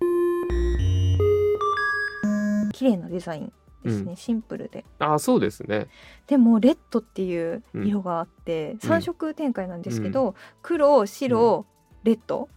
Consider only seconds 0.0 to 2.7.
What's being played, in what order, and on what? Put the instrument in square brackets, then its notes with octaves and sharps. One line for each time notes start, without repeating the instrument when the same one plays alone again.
[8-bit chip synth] F4
A#1
F#2
G#4
D6
G#6
G#3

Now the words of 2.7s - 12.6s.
綺麗なデザインですね、うシンプルで。ああ、そうですね。でもレッドっていう色があって、3色展開なんですけど、黒白、レッド。